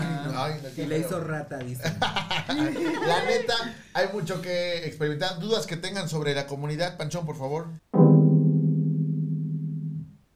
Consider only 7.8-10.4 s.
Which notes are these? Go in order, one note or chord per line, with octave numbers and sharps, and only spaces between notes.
D#3 E3 G3 G#3 B3 C4